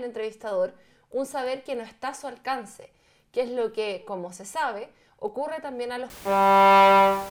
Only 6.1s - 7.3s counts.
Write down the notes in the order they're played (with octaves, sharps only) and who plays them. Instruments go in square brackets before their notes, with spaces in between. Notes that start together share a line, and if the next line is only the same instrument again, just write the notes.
[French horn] G3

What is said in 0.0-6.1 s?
entrevistador un saber que no está a su alcance, que es lo que, como se sabe, ocurre también a los